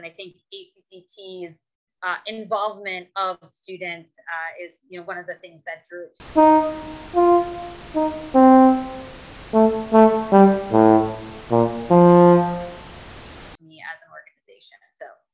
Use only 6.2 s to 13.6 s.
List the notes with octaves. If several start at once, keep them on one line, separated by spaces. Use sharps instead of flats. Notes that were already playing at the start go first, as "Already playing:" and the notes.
D#4
F4
D#4
C4
A3
A3
G3
A2
A#2
F3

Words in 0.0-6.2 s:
And I think ACCT's uh, involvement of students uh, is, you know, one of the things that drew it